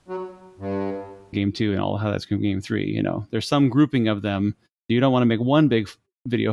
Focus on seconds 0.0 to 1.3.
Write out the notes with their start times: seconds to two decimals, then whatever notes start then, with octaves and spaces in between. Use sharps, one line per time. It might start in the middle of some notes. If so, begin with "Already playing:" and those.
0.08 F#3
0.59 G2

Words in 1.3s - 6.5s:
game two, and all the highlights from game three. You know, there's some grouping of them. You don't want to make one big video